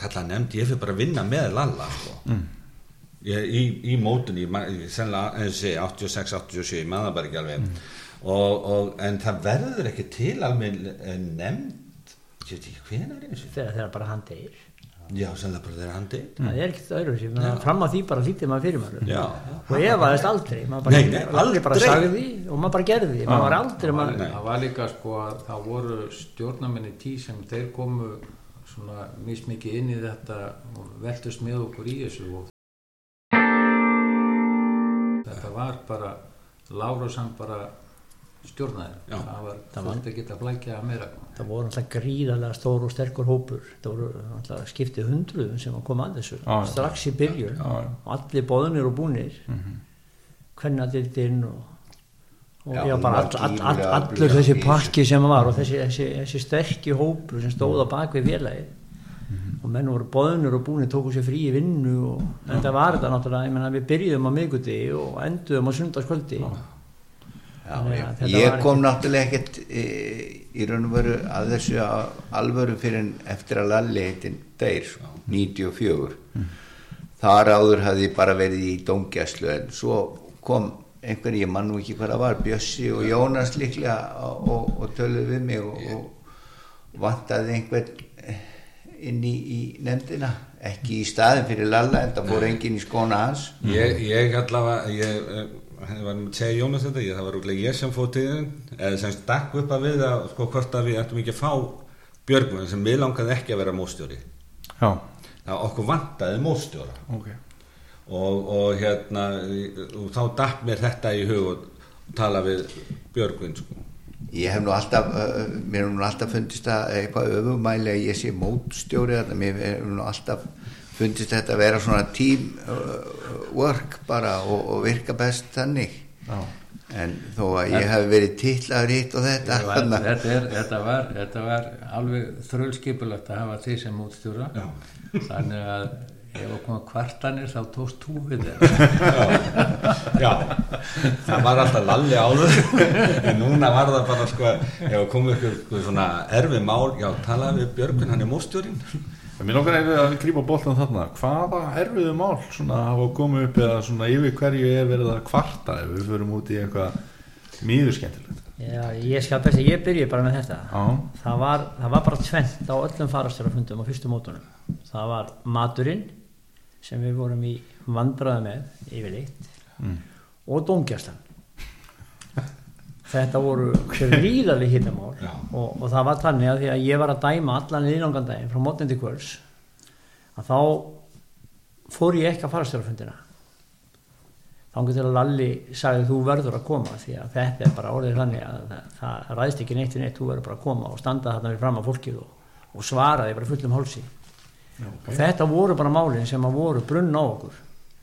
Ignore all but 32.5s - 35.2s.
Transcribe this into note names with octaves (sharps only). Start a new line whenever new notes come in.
A#3 C4 D4 G4 A4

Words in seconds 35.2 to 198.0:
þetta var bara Lárus hann bara stjórnaði. Já. það var, Það það var- var ekki að flækja meira. Það voru alltaf gríðarlega stór og sterkur hópur. Það voru alltaf skiptið hundruðum sem að koma að þessu. Já, já. strax í byrjun. Já, já. og allir boðunir og búnir. Mm Mhm. kvennadildinn og, og Já, já, bara all, all, all, allur þessi pakki sem var og þessi, þessi, þessi sterki hópur sem stóð á bakvið félagið. Mhm. og menn voru boðunir og búnir tóku sér frí í vinnu og þetta var þetta náttúrulega, ég menna við byrjuðum á miðgudegi og enduðum á sundarskvöldi Já, ég, ég var kom náttúrulega ekkert e, í raun og veru að þessu alvöru fyrir en eftir að Lalli heitin sko, 94 þar áður hafði ég bara verið í dóngjæslu en svo kom einhver, ég man nú ekki hvað það var Bjössi og Jónas líklega og, og, og töluðu við mig og, og vantaði einhvern eh, inn í, í nefndina. Ekki í staðin fyrir Lalla en það fór enginn í skóna hans. Ég, ég allavega ég, eh, ég var að segja Jónas þetta ég, það var rúglega ég sem fóð tíðin eða sem stakk upp að við að sko hvort að við ættum ekki að fá Björgvin sem við langaði ekki að vera móstjóri Já, það okkur vantaði móstjóra ok. Og, og hérna og þá datt mér þetta í hug og tala við Björgvin sko. Ég hef nú alltaf, uh, mér hef nú alltaf fundist að eitthvað öfumæli að ég sé mótstjóri þarna, mér hef nú alltaf fundist þetta að vera svona teamwork bara og, og virka best þannig. Já. En þó að ég hef verið titlaður hitt og þetta, Þetta var, þetta, er, þetta, var, þetta var alveg þrölskipulagt að hafa því sem útstjóra Já. þannig að ef það koma kvartanir þá tókst þú við þeim Já, það var alltaf lalli áður en núna var það bara sko ef það komið ykkur svona erfið mál já, talaði við Björgvin, hann er móstjórin Mér langar eða að grípa boltan þarna. Hvaða erfiðu mál svona hafa komið upp eða svona yfir hverju er verið að kvarta ef við förum út í eitthvað mýður skemmtilegt Já, ég skal best að ég byrja bara með þetta. Það var, það var bara tvent á öllum farastjárafundum á fyrstu mótunum. Það var maturinn sem við vorum í vandræði með yfirleitt Mm. og dómgjastan þetta voru gríðarlega hittamál og, og það var þannig að því að ég var að dæma allan ílangan daginn frá mótnandi kvöls að þá fór ég ekki að farastjárafundina þannig til að Lalli sagði þú verður að koma því að þetta er bara orðið þannig að það, það ræðist ekki neitt í neitt, þú verður bara að koma og standa þarna við fram að fólkið og, og svara því bara fullum hálsi. Og þetta voru bara málin sem að voru brunn á okkur.